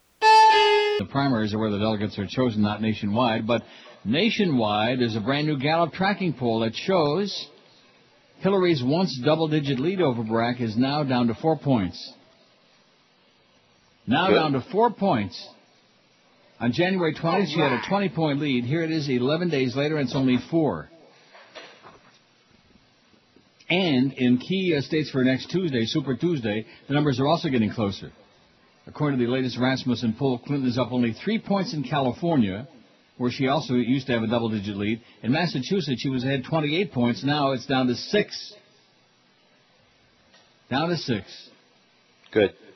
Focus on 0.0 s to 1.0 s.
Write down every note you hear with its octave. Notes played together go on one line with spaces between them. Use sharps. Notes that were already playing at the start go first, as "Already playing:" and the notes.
A4
G#4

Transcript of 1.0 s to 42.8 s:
the primaries are where the delegates are chosen, not nationwide. But nationwide, there's a brand new Gallup tracking poll that shows Hillary's once double-digit lead over Barack is now down to four points. Now Good. down to four points. On January 20th, she had a 20-point lead. Here it is 11 days later, and it's only four. And in key uh, states for next Tuesday, Super Tuesday, the numbers are also getting closer. According to the latest Rasmussen poll, Clinton is up only three points in California, where she also used to have a double-digit lead. In Massachusetts, she was ahead 28 points. Now it's down to six. Down to six. Good.